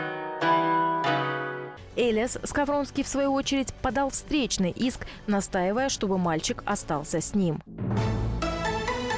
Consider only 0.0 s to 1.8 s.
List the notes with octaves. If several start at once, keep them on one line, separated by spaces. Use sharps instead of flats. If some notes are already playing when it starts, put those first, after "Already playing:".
Already playing: D#3 F#3 B3 D#4
E3 G3 B3 E4
C#3 F#3 B3 D#4